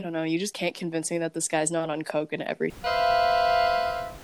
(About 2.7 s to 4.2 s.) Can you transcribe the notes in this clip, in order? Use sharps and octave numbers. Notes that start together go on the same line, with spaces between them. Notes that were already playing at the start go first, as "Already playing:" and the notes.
B4 C5 E5 F5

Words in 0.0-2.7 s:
don't know. You just can't convince me that this guy's not on Coke in every